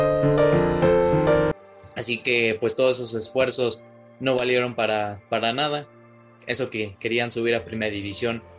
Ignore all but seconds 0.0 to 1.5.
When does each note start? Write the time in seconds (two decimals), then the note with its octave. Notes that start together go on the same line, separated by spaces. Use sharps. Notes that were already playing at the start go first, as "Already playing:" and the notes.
Already playing: D3 C5 D#5
0.23 D3
0.38 A#4 D5
0.53 F2
0.82 F2 A4 C5
1.12 D#3
1.27 A#4 D5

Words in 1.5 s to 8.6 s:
Así que pues todos esos esfuerzos no valieron para, para nada. Eso que querían subir a primera división